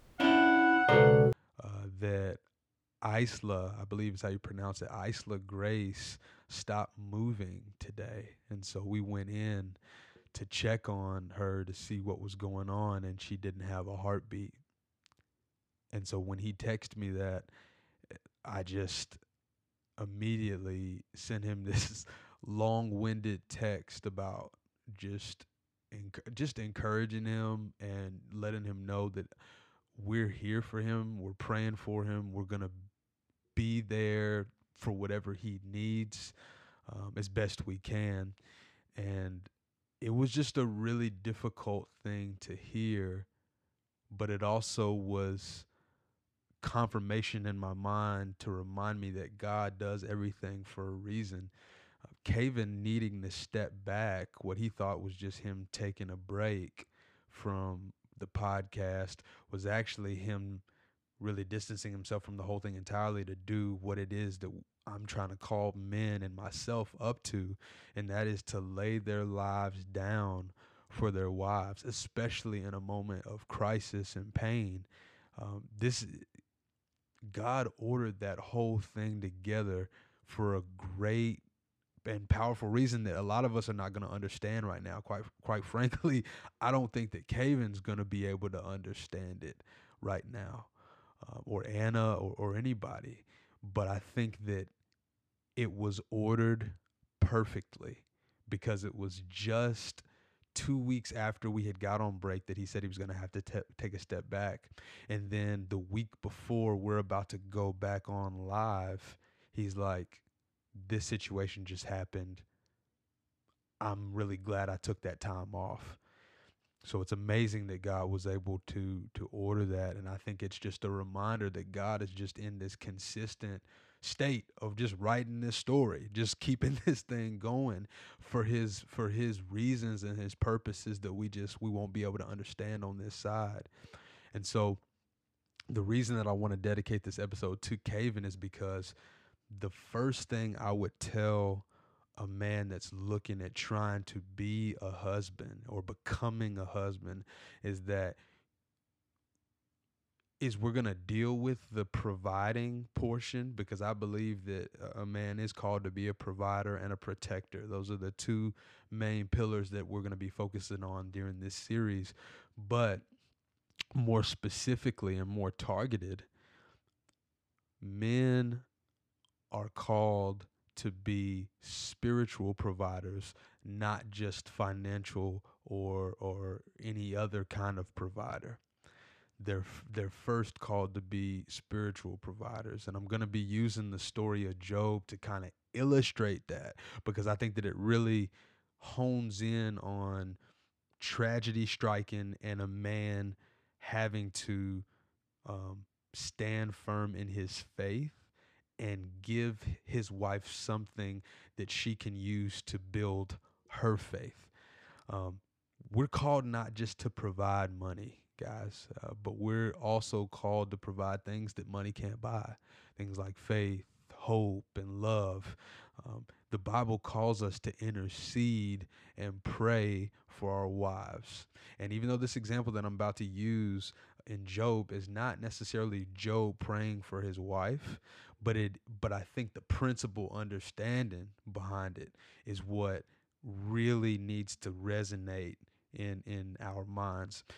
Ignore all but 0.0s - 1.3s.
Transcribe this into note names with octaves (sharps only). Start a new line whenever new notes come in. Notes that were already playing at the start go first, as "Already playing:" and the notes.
C#4 D4 E4 F#5
C#2 B2 F#4 A4 B4 C5 D5 A#5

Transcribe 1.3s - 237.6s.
uh, that Isla, I believe is how you pronounce it, Isla Grace stopped moving today. And so we went in to check on her to see what was going on, and she didn't have a heartbeat. And so when he texted me that, I just immediately sent him this long-winded text about just just encouraging him and letting him know that we're here for him, we're praying for him, we're gonna be there for whatever he needs um, as best we can, and it was just a really difficult thing to hear, but it also was confirmation in my mind to remind me that God does everything for a reason. Kaven needing to step back, what he thought was just him taking a break from the podcast was actually him really distancing himself from the whole thing entirely to do what it is that I'm trying to call men and myself up to, and that is to lay their lives down for their wives, especially in a moment of crisis and pain. Um, this God ordered that whole thing together for a great and powerful reason that a lot of us are not going to understand right now. Quite quite frankly, I don't think that Kaven's going to be able to understand it right now, uh, or Anna, or, or anybody. But I think that it was ordered perfectly because it was just two weeks after we had got on break that he said he was going to have to te- take a step back. And then the week before we're about to go back on live, he's like, this situation just happened. I'm really glad I took that time off. so it's amazing that God was able to to order that and I think it's just a reminder that God is just in this consistent state of just writing this story, just keeping this thing going for his for his reasons and his purposes that we just we won't be able to understand on this side. And so the reason that I want to dedicate this episode to Caven is because the first thing I would tell a man that's looking at trying to be a husband or becoming a husband is that is we're going to deal with the providing portion because I believe that a man is called to be a provider and a protector. Those are the two main pillars that we're going to be focusing on during this series. But more specifically and more targeted, men are called to be spiritual providers, not just financial or or any other kind of provider. They're they're first called to be spiritual providers, and I'm going to be using the story of Job to kind of illustrate that because I think that it really hones in on tragedy striking and a man having to um, stand firm in his faith and give his wife something that she can use to build her faith. Um, we're called not just to provide money, guys, uh, but we're also called to provide things that money can't buy. Things like faith, hope, and love. Um, the Bible calls us to intercede and pray for our wives. And even though this example that I'm about to use in Job is not necessarily Job praying for his wife, but it but I think the principal understanding behind it is what really needs to resonate in in our minds.